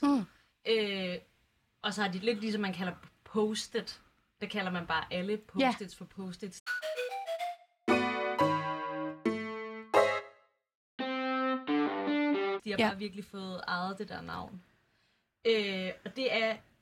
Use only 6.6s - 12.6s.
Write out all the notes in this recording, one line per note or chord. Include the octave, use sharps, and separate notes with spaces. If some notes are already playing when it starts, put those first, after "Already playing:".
F#6
D#5
B4
G5
E5
F5
A3 B3 F#4 D5 F#5 D#7
D#3 C#5 B5
A3
G#4 C5 C#5 D#5 E5
C4
D3
G2
D4
G3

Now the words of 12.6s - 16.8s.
De har Ja. bare virkelig fået ejet det der navn. Øh, og det er,